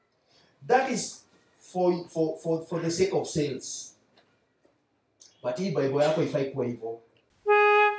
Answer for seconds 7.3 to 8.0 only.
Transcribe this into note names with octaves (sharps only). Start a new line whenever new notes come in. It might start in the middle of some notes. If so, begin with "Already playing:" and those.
G#4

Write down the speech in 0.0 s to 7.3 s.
That is for, for, for, for the sake of sales. But hii Bible yako ifai kuwa hivyo.